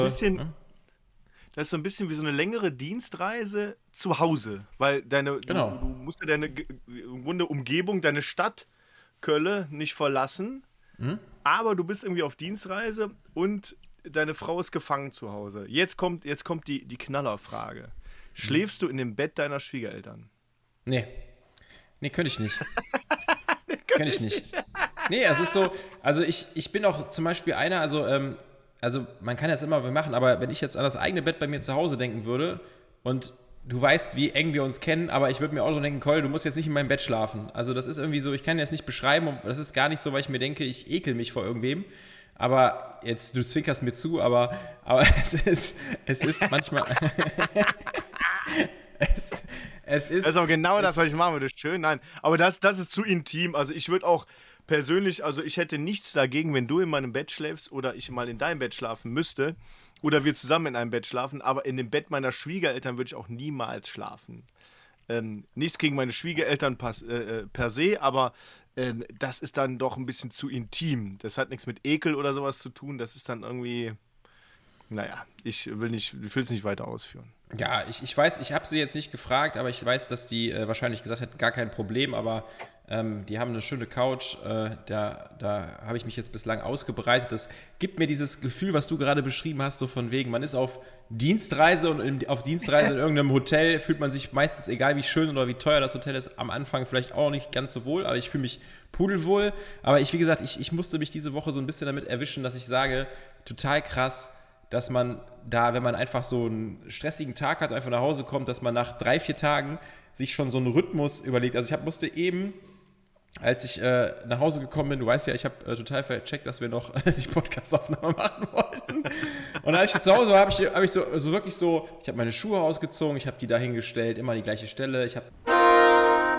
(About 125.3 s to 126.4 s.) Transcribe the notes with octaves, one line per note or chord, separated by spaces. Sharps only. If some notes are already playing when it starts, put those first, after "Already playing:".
C4 D#4 F4 A#4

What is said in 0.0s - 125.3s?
bisschen. Hm? Das ist so ein bisschen wie so eine längere Dienstreise zu Hause, weil deine, genau. du, du, musst ja deine im Grunde Umgebung, deine Stadt Kölle nicht verlassen, mhm. aber du bist irgendwie auf Dienstreise und deine Frau ist gefangen zu Hause. Jetzt kommt, jetzt kommt die, die Knallerfrage. Schläfst du in dem Bett deiner Schwiegereltern? Nee. Nee, könnte ich nicht. könnte ich nicht. Nee, es ist so, also ich, ich bin auch zum Beispiel einer, also, ähm, also man kann das immer machen, aber wenn ich jetzt an das eigene Bett bei mir zu Hause denken würde und du weißt, wie eng wir uns kennen, aber ich würde mir auch so denken, Cole, du musst jetzt nicht in meinem Bett schlafen. Also das ist irgendwie so, ich kann jetzt nicht beschreiben, das ist gar nicht so, weil ich mir denke, ich ekel mich vor irgendwem. Aber jetzt, du zwinkerst mir zu, aber, aber es ist, es ist manchmal. es, es ist. Das ist auch genau das, was ich machen würde. Schön, nein. Aber das, das ist zu intim. Also ich würde auch persönlich, also ich hätte nichts dagegen, wenn du in meinem Bett schläfst oder ich mal in deinem Bett schlafen müsste oder wir zusammen in einem Bett schlafen, aber in dem Bett meiner Schwiegereltern würde ich auch niemals schlafen. Ähm, nichts gegen meine Schwiegereltern pas, äh, äh per se, aber ähm, das ist dann doch ein bisschen zu intim. Das hat nichts mit Ekel oder sowas zu tun. Das ist dann irgendwie, naja, ich will nicht, ich will es nicht weiter ausführen. Ja, ich, ich weiß, ich habe sie jetzt nicht gefragt, aber ich weiß, dass die äh, wahrscheinlich gesagt hat, gar kein Problem, aber ähm, die haben eine schöne Couch, äh, da, da habe ich mich jetzt bislang ausgebreitet. Das gibt mir dieses Gefühl, was du gerade beschrieben hast, so von wegen, man ist auf Dienstreise und in, auf Dienstreise in irgendeinem Hotel fühlt man sich meistens, egal wie schön oder wie teuer das Hotel ist, am Anfang vielleicht auch nicht ganz so wohl, aber ich fühle mich pudelwohl. Aber ich, wie gesagt, ich, ich musste mich diese Woche so ein bisschen damit erwischen, dass ich sage, total krass, dass man da, wenn man einfach so einen stressigen Tag hat, einfach nach Hause kommt, dass man nach drei, vier Tagen sich schon so einen Rhythmus überlegt. Also ich hab, musste eben, als ich äh, nach Hause gekommen bin, du weißt ja, ich habe äh, total vercheckt, dass wir noch die Podcastaufnahme machen wollten. Und als ich zu Hause war, habe ich, hab ich so, so wirklich so, ich habe meine Schuhe ausgezogen, ich habe die dahingestellt, immer an die gleiche Stelle, ich habe